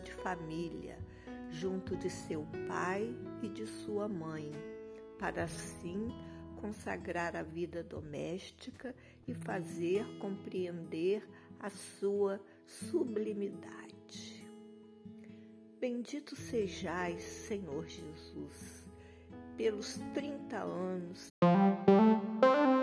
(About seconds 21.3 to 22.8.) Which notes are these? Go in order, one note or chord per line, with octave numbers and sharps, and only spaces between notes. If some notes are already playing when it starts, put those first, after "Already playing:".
F3
G3
G3
A3
C4
D4
C4